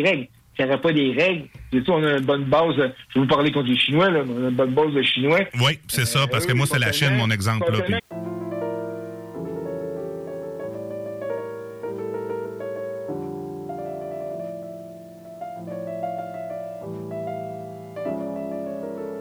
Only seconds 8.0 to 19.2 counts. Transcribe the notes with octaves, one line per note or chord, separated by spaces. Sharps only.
A2 F3 E5
F4
E4
D5
A#4
F2 C#3 E3 G3 A4
A4
A#4
C#5
A4
G4
C#5
A4
A2 G3 C#5
D5
D5
D5
C#5
A#4
C#5
A2 G3 A#4
A4
A#4
A#4
A#4
C#5
C#5
F2 D3 G3
F5
D5
E5
D5
E5
D5
A2 F3 E5
D5
E5
E5
F5
A2 F3
D5
C#5
E5
F5
F5
E5
D5
A2 E3 G3
E5
F5
D5
C#2 C#3 F3 E5
D5
E5
D5
C#5
A#4
A4